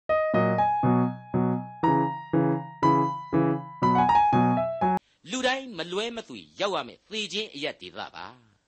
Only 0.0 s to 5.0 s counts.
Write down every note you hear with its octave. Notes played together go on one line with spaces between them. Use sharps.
D#5
A#2 F#3 D#5
G#5
B2 F#3
B2 F#3
C#3 E3 A#5
C#3 E3
C#3 E3 B5
C#3 E3
B2 F#3 B5
F#5
G#5
A#5
G#5
B2 F#3 G#5
E5
F#3 G#5